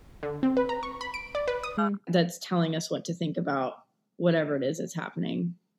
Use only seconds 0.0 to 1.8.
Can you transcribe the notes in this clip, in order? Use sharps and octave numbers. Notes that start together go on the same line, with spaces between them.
D3
C4
B4
A#5
C#6
B5
D7
D5
B4
D#6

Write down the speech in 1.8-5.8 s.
uh, that's telling us what to think about whatever it is that's happening